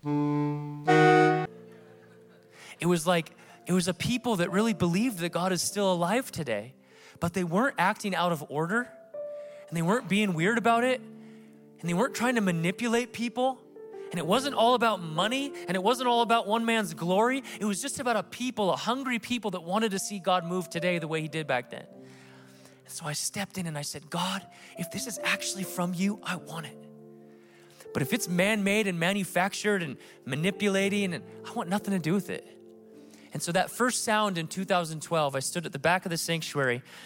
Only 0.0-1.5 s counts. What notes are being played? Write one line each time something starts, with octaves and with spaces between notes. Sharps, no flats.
D3
D#3 F#4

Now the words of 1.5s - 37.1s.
It was like it was a people that really believed that God is still alive today, but they weren't acting out of order and they weren't being weird about it and they weren't trying to manipulate people. And it wasn't all about money and it wasn't all about one man's glory. It was just about a people, a hungry people that wanted to see God move today the way he did back then. And So I stepped in and I said, God, if this is actually from you, I want it. But if it's man made and manufactured and manipulating, and I want nothing to do with it. And so that first sound in 2012, I stood at the back of the sanctuary